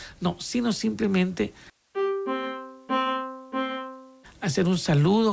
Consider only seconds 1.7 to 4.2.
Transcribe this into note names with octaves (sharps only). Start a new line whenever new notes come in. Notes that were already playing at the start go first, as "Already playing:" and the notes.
G4
C4
C4
C4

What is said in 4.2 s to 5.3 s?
hacer un saludo